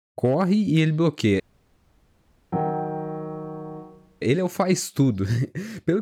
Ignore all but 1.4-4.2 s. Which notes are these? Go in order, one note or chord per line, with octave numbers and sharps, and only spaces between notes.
D#3 F#3 G5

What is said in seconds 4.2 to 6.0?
Ele é o faz tudo. Pelo